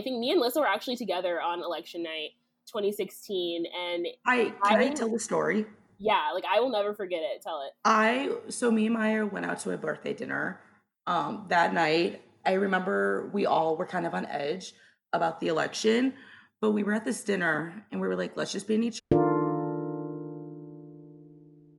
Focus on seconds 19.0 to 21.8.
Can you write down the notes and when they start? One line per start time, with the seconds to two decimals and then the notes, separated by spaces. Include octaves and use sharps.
19.12 D#3 D4 F4 A4 A#4 D5